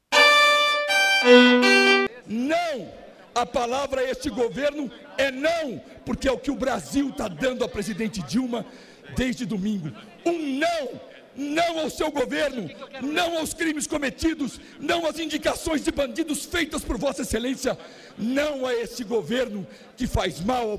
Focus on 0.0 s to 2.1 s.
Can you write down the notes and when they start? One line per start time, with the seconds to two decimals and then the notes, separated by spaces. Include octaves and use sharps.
0.12 D5
0.88 G5
1.24 B3
1.62 G4